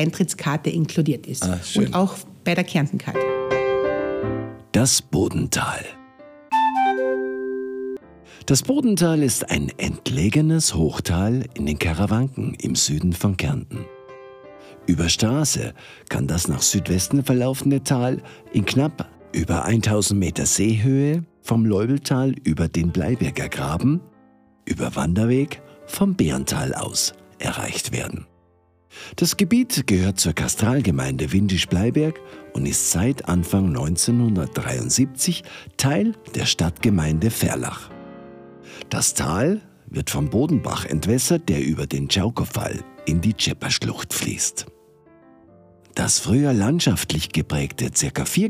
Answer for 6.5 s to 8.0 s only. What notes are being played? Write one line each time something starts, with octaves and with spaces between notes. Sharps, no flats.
C4 A5
G5
G4
C5